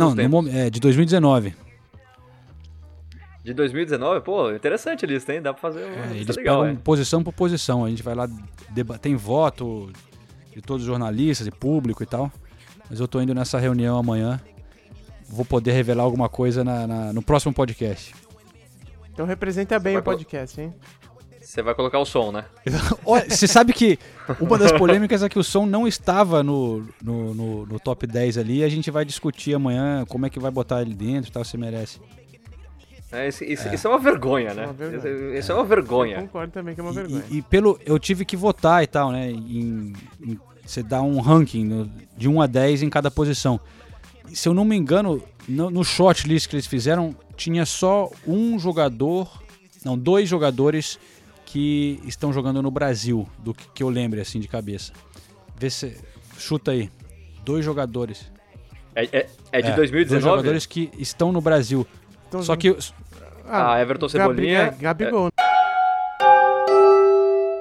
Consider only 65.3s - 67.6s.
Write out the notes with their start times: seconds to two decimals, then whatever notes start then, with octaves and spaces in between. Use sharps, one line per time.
65.38 F#5 G#5 F6
66.20 G4 C5 G#5
66.67 G4 E5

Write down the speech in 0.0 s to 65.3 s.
Não, os tempos? mom- é, de 2019. De 2019? Pô, interessante a lista, hein? Dá pra fazer uma É, eles legal, pegam é. posição por posição. A gente vai lá, tem voto de todos os jornalistas e público e tal. Mas eu tô indo nessa reunião amanhã. Vou poder revelar alguma coisa na- na- no próximo podcast. Então representa bem o podcast, hein? Você vai colocar o som, né? Olha, você sabe que uma das polêmicas é que o som não estava no, no, no- no top 10 ali. E a gente vai discutir amanhã como é que vai botar ele dentro e tal, se merece. É, isso, isso- É. isso é uma vergonha, né? uma vergonha. Isso, isso é uma vergonha. Eu concordo também que é uma E- vergonha. E, e pelo. Eu tive que votar e tal, né? Em, em- você dá um ranking no- de 1 a 10 em cada posição. E se eu não me engano, no, no short list que eles fizeram, tinha só um jogador. Não, dois jogadores que estão jogando no Brasil, do que, que eu lembre assim de cabeça. Vê se. Chuta aí. Dois jogadores. É, é, é de Dois 2019? jogadores que estão no Brasil. Então, Só que. Ah, Everton Gabi- Cebolinha. é, Gabigol,